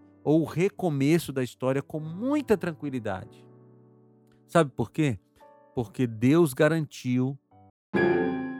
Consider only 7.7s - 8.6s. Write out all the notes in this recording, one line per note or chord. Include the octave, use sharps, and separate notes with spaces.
F#2 D3 F3 G4 G#6 D7
C4